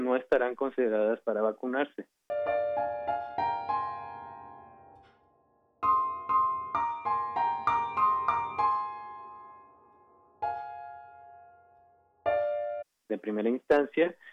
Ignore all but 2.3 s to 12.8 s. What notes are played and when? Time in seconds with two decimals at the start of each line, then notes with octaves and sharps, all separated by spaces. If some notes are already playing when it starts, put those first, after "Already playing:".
Already playing: D5 F5
2.46 D5 F5
2.77 F5 G#5
3.07 F5 G#5
3.38 G5 A#5
3.69 G#5 C6
5.83 C6 D#6
6.29 C6 D#6
6.75 A#5 D6
7.05 G#5 C6
7.36 G5 A#5
7.67 A#5 D6
7.97 C6 D#6
8.28 A#5 D6
8.58 G#5 C6
10.42 F5 G#5
12.26 D5 F5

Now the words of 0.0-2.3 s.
no estarán consideradas para vacunarse?